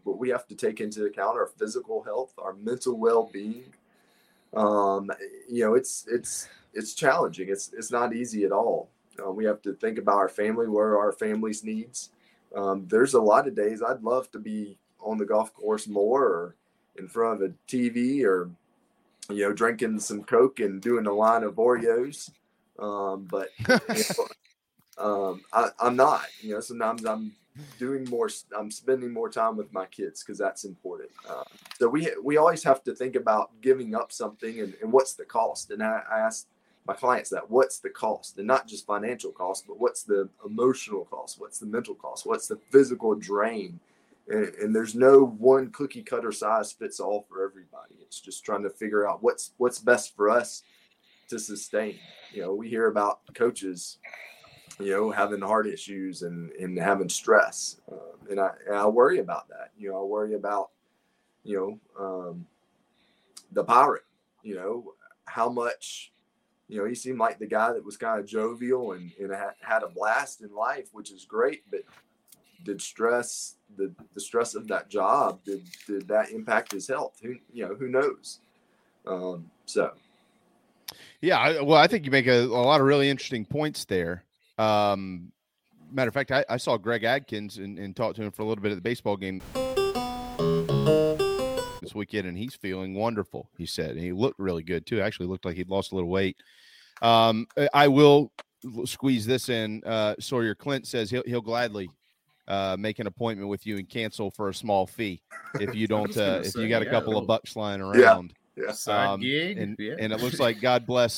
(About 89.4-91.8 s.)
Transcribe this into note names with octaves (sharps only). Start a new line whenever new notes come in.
C4
G4
B3
E2
C#2
D#3
G4
C4
B4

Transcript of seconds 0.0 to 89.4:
but we have to take into account our physical health, our mental well-being. Um, you know, it's it's it's challenging. It's it's not easy at all. Um, we have to think about our family, where our family's needs. Um, there's a lot of days I'd love to be on the golf course more, or in front of a TV, or you know, drinking some Coke and doing a line of Oreos. Um, but you know, um, I, I'm not. You know, sometimes I'm doing more i'm spending more time with my kids because that's important. Uh, so we we always have to think about giving up something and, and what's the cost? And I, I ask my clients that what's the cost? And not just financial cost but what's the emotional cost? What's the mental cost? What's the physical drain? And, and there's no one cookie cutter size fits all for everybody. It's just trying to figure out what's what's best for us to sustain. You know we hear about coaches you know, having heart issues and, and having stress. Uh, and, I, and I worry about that. You know, I worry about, you know, um, the pirate, you know, how much, you know, he seemed like the guy that was kind of jovial and, and had a blast in life, which is great. But did stress, the, the stress of that job, did, did that impact his health? Who, you know, who knows? Um, so. Yeah, well, I think you make a, a lot of really interesting points there. Um, matter of fact, I, I saw Greg Adkins and, and, talked to him for a little bit at the baseball game